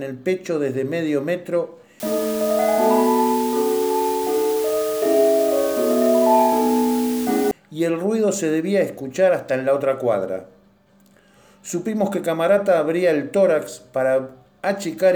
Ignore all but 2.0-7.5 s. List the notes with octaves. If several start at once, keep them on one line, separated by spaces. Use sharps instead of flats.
A3 D#4 A4 D#5
D#5
E5
F#5
G#5
B3 F#4 A4 A5
B5
A5
A5
C#4 F#4 A4
A5
D#4 A4 F#5
D#5
C#4 E4 G#4 E5
D#5
C#5
D#5
B3 F#4 A4 D#5
E5
E5
B5
A5
G#5
B3 D#4 A4
A3 C#4 E4 G#4 F#5